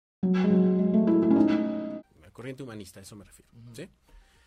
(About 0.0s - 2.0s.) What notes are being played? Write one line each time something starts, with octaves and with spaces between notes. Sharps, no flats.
F#3
G#3
F#3
G#3
A3
E4
E4
C#4
D#4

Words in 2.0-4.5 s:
la corriente humanista, a eso me refiero, ¿sí?